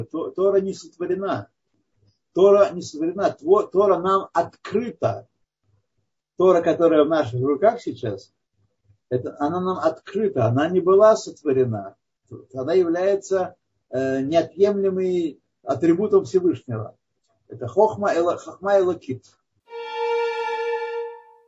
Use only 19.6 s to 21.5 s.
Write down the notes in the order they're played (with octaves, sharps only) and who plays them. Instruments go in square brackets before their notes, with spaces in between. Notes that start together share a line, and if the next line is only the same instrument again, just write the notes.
[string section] A#4 A5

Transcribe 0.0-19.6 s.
Тора не сотворена. Тора не сотворена. Тора нам открыта. Тора, которая в наших руках сейчас, это, она нам открыта. Она не была сотворена. Она является э, неотъемлемым атрибутом Всевышнего. Это хохма, эла, хохма и лакит.